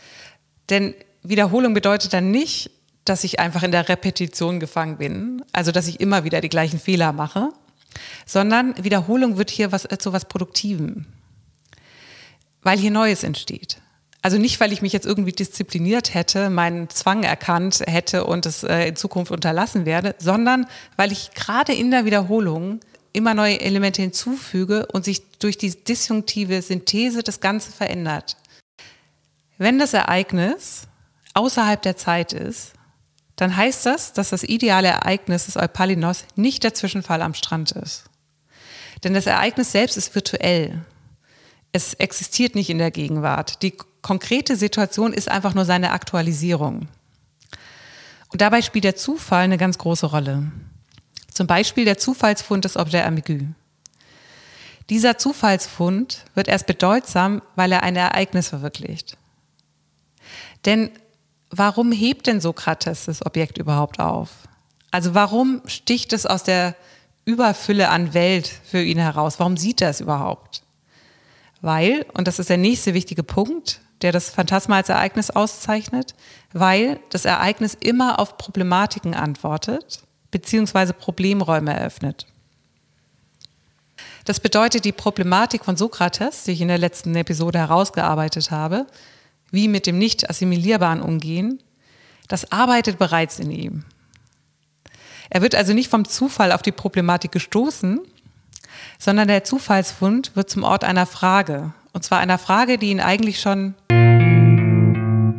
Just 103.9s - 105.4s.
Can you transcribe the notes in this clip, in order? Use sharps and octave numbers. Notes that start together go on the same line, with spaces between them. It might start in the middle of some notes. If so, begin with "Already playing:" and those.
Already playing: A#2 F4
E3
A2
A2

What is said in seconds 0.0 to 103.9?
Denn Wiederholung bedeutet dann nicht, dass ich einfach in der Repetition gefangen bin, also dass ich immer wieder die gleichen Fehler mache, sondern Wiederholung wird hier was, zu was Produktivem weil hier Neues entsteht. Also nicht, weil ich mich jetzt irgendwie diszipliniert hätte, meinen Zwang erkannt hätte und es äh, in Zukunft unterlassen werde, sondern weil ich gerade in der Wiederholung immer neue Elemente hinzufüge und sich durch die disjunktive Synthese das Ganze verändert. Wenn das Ereignis außerhalb der Zeit ist, dann heißt das, dass das ideale Ereignis des Eupalinos nicht der Zwischenfall am Strand ist. Denn das Ereignis selbst ist virtuell. Es existiert nicht in der Gegenwart. Die konkrete Situation ist einfach nur seine Aktualisierung. Und dabei spielt der Zufall eine ganz große Rolle. Zum Beispiel der Zufallsfund des Objet ambigu. Dieser Zufallsfund wird erst bedeutsam, weil er ein Ereignis verwirklicht. Denn warum hebt denn Sokrates das Objekt überhaupt auf? Also warum sticht es aus der Überfülle an Welt für ihn heraus? Warum sieht er es überhaupt? Weil, und das ist der nächste wichtige Punkt, der das Phantasma als Ereignis auszeichnet, weil das Ereignis immer auf Problematiken antwortet, beziehungsweise Problemräume eröffnet. Das bedeutet, die Problematik von Sokrates, die ich in der letzten Episode herausgearbeitet habe, wie mit dem nicht assimilierbaren umgehen, das arbeitet bereits in ihm. Er wird also nicht vom Zufall auf die Problematik gestoßen, sondern der Zufallsfund wird zum Ort einer Frage. Und zwar einer Frage, die ihn eigentlich schon